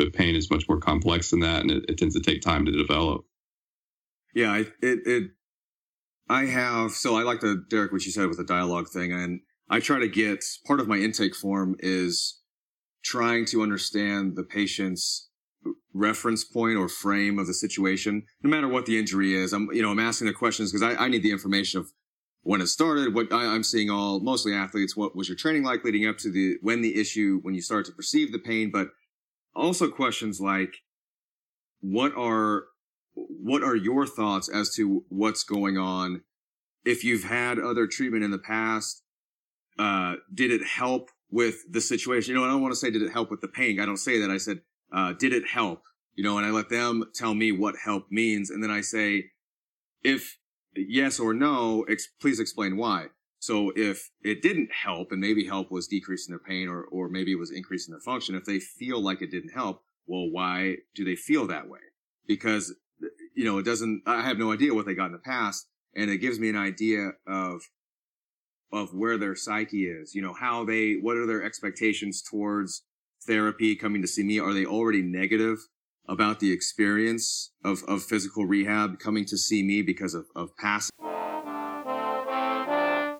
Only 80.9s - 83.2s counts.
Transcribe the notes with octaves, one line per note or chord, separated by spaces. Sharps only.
F2 D3 A3 D#4
G2 D3 A3 D4
D2 D3 A3 C4
A2 A3 C4
D2 C3 F3 D4